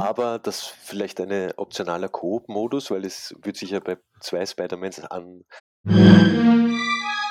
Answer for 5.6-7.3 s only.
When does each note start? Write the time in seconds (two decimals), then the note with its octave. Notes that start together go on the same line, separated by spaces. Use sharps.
5.84 G#2 E3 F#3 G6 G#6
6.25 A#3
6.64 D6 B6
6.98 G#5 D#6